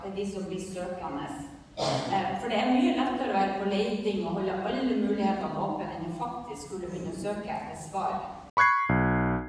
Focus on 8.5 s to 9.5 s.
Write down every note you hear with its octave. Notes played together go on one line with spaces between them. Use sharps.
B5 C#6 F#6 G#6 C7
B1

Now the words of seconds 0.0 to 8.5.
Det er de som blir søkende. Eh, for det er mye lettere å være på leiting og holde alle mulighetene åpne enn å faktisk skulle begynne å søke etter svar,